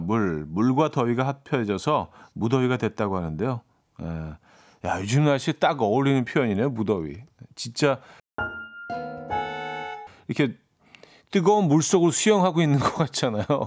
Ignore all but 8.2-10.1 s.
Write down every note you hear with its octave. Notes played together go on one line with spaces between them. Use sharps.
F6
D#2 B3 F5
A4 F#5 G#5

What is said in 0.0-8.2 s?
물. 물과 더위가 합쳐져서 무더위가 됐다고 하는데요. 에, 야, 요즘 날씨에 딱 어울리는 표현이네요. 무더위. 진짜